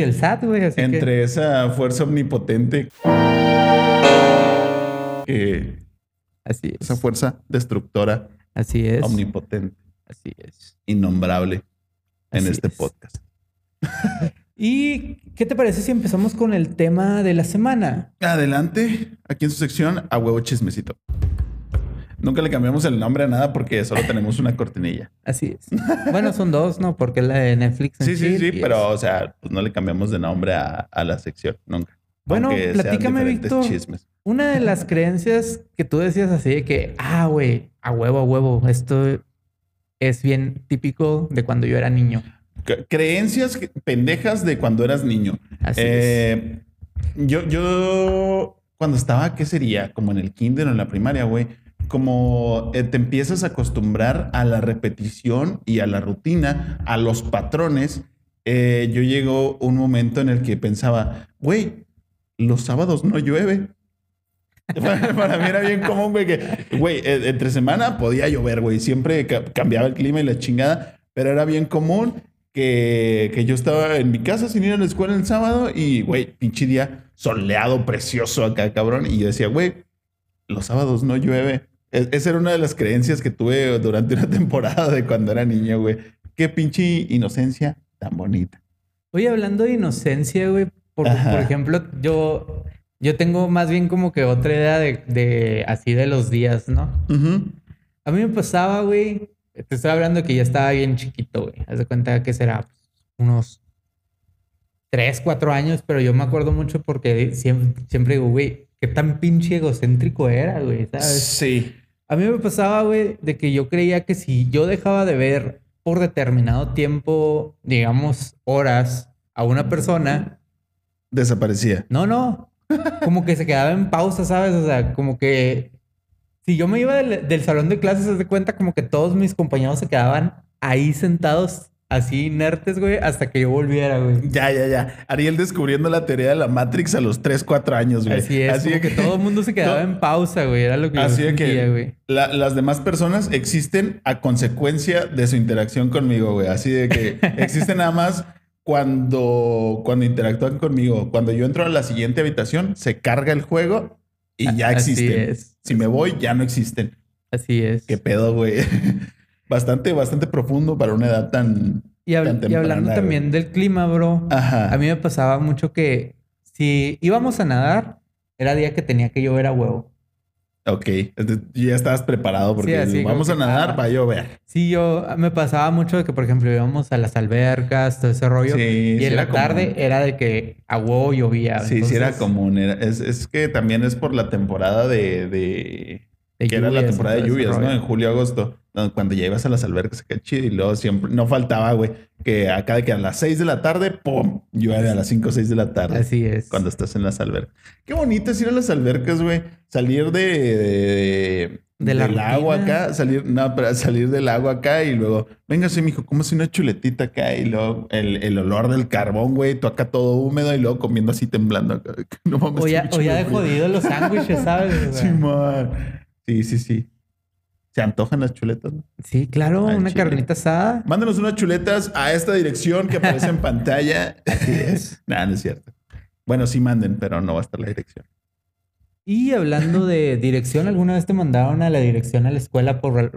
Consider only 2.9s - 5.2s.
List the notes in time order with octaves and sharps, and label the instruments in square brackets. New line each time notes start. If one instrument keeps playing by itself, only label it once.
[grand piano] E2 A2 A#5 [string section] A#4 G5 [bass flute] D5
[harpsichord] C#3 D4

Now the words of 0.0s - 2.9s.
y el SAT, güey. Entre que esa fuerza omnipotente